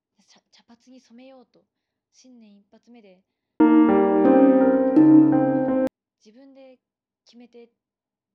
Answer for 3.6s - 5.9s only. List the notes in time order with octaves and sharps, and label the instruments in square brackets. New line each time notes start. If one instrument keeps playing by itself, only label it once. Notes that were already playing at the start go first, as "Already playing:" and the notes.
Already playing: [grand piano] A#3 [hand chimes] D#4
[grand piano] G3
[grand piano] C4 [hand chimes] C#4
[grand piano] A#4
[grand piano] C#3 [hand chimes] D#4
[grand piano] C4
C4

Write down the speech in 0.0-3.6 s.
茶髪に染めようと新年一発目で